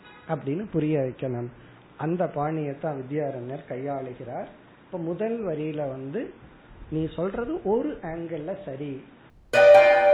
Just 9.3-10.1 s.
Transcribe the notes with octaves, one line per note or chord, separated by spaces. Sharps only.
B4 D5 D#5 F5 G5
F4 G5